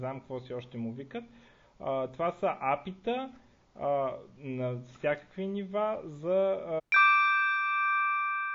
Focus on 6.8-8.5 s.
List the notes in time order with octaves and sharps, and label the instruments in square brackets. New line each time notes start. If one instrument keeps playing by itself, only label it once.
[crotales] D6 G6 D7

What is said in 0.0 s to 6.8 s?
знам какво си още му викат. Това са апита на всякакви нива за